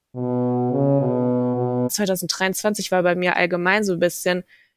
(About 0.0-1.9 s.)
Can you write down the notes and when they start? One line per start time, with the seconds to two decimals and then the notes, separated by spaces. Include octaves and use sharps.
0.15 B2
0.72 C#3
1.01 B2
1.56 B2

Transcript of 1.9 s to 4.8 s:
2023 war bei mir allgemein so ein bisschen,